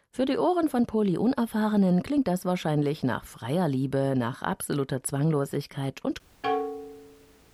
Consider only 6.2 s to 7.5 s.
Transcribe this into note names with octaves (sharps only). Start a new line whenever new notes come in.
C#4 A4 A#4 F#5 G5 C#6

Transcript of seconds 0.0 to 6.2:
Für die Ohren von Poly-Unerfahrenen klingt das wahrscheinlich nach freier Liebe, nach absoluter Zwanglosigkeit und